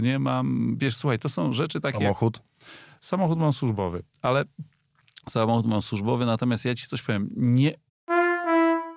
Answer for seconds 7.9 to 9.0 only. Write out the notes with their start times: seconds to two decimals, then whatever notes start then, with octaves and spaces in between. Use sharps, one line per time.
8.09 F4
8.46 E4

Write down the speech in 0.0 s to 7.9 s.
nie mam. Wiesz, słuchaj, to są rzeczy takie... jak- Samochód? Samochód mam służbowy, ale samochód mam służbowy, natomiast ja ci coś powiem, nie,